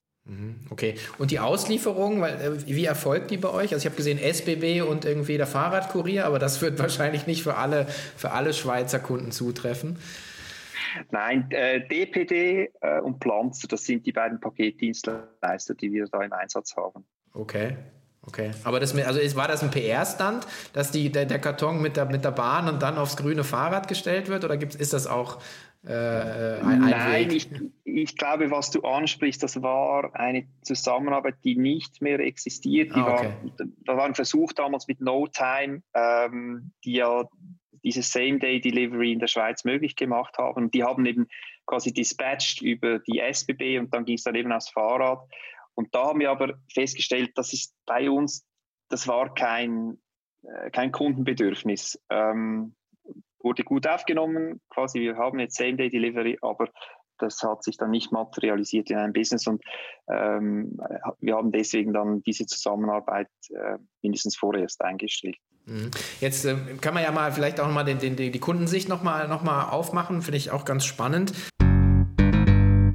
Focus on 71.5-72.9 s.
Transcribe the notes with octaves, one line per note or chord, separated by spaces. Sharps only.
F#1 F#2
G1 G2
G#1 G#2
G1 G2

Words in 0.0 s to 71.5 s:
Mhm, okay. Und die Auslieferung, weil, äh, wie erfolgt die bei euch? Also ich habe gesehen SBB und irgendwie der Fahrradkurier, aber das wird wahrscheinlich nicht für alle, für alle Schweizer Kunden zutreffen. Nein, äh, DPD äh, und Planzer, das sind die beiden Paketdienstleister, die wir da im Einsatz haben. Okay. Okay, aber das, also war das ein PR-Stand, dass die, der, der, Karton mit der, mit der Bahn und dann aufs grüne Fahrrad gestellt wird oder gibt's, ist das auch äh, ein, ein Nein? Ich, ich glaube, was du ansprichst, das war eine Zusammenarbeit, die nicht mehr existiert. Die ah, okay. war, da war ein Versuch damals mit No Time, ähm, die ja dieses Same-Day-Delivery in der Schweiz möglich gemacht haben. Die haben eben quasi dispatched über die SBB und dann ging es dann eben aufs Fahrrad. Und da haben wir aber festgestellt, das ist bei uns, das war kein, äh, kein Kundenbedürfnis. Ähm, wurde gut aufgenommen, quasi wir haben jetzt Same-Day-Delivery, aber das hat sich dann nicht materialisiert in einem Business und ähm, wir haben deswegen dann diese Zusammenarbeit äh, mindestens vorerst eingestellt. Mhm. Jetzt äh, kann man ja mal vielleicht auch mal den, den, die Kundensicht nochmal noch mal aufmachen, finde ich auch ganz spannend.